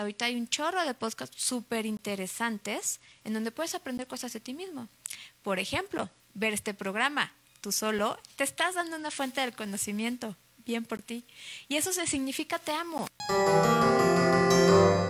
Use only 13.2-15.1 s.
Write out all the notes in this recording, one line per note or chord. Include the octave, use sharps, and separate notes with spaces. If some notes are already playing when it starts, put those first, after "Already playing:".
Already playing: G#5
G3
E3
A#3
C3
F3
C3
C3
F3 G5
G2